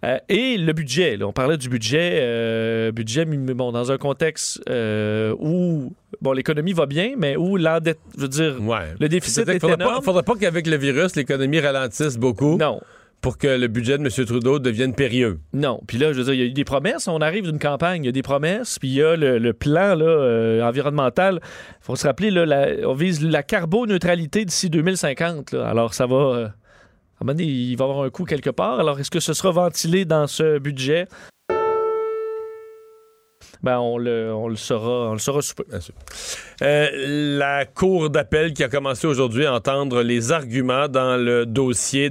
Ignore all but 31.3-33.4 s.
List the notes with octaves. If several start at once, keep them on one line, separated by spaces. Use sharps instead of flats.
A4